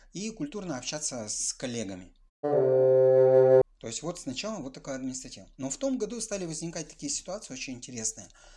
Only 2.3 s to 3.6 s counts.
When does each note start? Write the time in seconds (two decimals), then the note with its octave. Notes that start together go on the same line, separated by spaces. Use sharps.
2.44 D3
2.52 C3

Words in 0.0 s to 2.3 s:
и культурно общаться с коллегами.